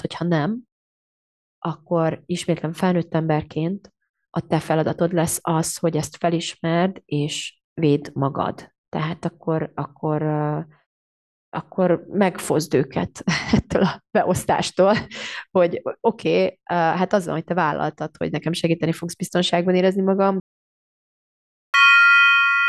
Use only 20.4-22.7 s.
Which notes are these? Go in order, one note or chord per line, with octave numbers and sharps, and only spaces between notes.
C#6 F6 A#6 B6 D#7 G7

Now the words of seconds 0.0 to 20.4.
hogyha nem, akkor ismétlen felnőtt emberként a te feladatod lesz az, hogy ezt felismerd és véd magad. Tehát akkor, akkor, akkor megfozd őket ettől a beosztástól, hogy oké, okay, hát az, hogy te vállaltad, hogy nekem segíteni fogsz biztonságban érezni magam,